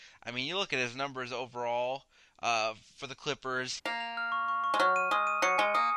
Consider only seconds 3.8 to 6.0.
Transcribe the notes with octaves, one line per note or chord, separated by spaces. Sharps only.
A#3 F7
F7
F6
C#6
C#6
C#6
G#3
F#3 F6
D#7
G#3 D#6
D#7
F#3 C#7
G#3 G#5
A#3 D#6